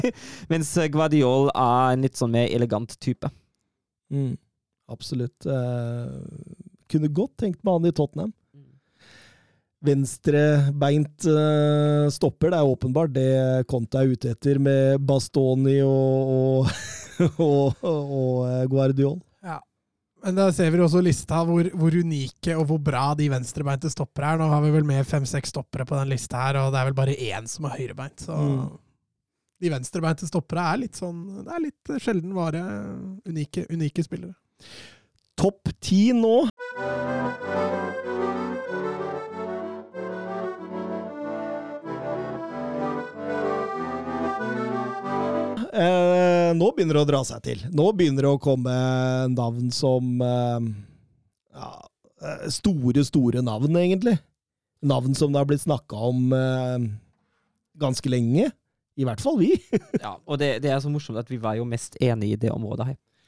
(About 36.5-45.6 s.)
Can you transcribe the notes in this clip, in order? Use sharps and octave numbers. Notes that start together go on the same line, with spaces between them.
B4
E2 C3 G3 B3 B4
C5
B4
F#2 D3 G3 B3 B4
A4
C5
F#2 F#3 B3 B4
G4
A4
C5
F#2 D3 F#3 B4
A4
G4
A4
F#2 F#3 A3 A4
F#4
E4
A2 F#3 A3 C5
B4
G4
F#4
G2 F#3 A3 E4
E4
E4
D4
A2 E3 A3
D2 C3 E3 A3 E4
D4
E4
F#4
E4
E2 D3 G3 B3
G4
B4
G2 D3 A3
B4
G4
E2 C3 E3 B3
G4
G4
B2 A3 B4
A4
G4
G2 D3 G3 B3 G4
E4
E4